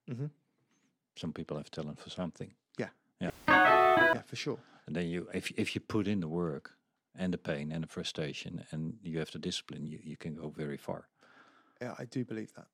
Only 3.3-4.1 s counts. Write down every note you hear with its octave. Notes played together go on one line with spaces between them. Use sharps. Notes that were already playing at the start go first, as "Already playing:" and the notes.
D#4 C#5 F#5
F#4 A4 D#5 E5
E4 B4